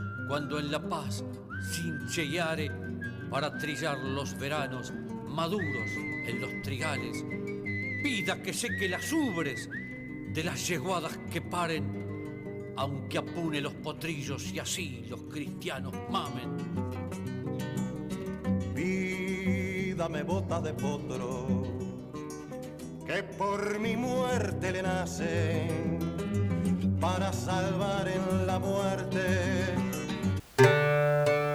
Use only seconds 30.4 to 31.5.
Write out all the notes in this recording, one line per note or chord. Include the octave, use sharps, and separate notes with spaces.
C3
D3
D3